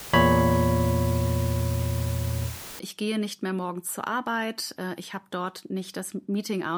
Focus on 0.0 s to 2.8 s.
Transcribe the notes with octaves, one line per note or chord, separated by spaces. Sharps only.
E2 A#2 C#5 B5